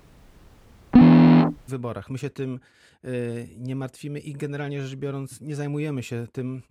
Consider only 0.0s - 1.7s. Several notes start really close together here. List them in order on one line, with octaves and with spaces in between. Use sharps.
B3 D4 E3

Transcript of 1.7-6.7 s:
wyborach. My się tym nie martwimy i generalnie rzecz biorąc nie zajmujemy się tym